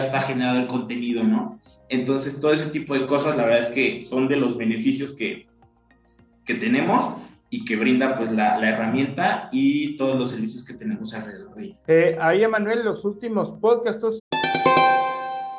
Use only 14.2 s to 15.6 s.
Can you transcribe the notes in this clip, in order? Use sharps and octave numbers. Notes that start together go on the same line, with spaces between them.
A5
G5
G5
C5
G5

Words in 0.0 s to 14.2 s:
está generado el contenido, ¿no? Entonces, todo ese tipo de cosas, la verdad es que son de los beneficios que, que tenemos y que brinda pues la, herramienta y todos los servicios que tenemos alrededor de ella. Eh, ahí, Emanuel, los últimos podcasts, es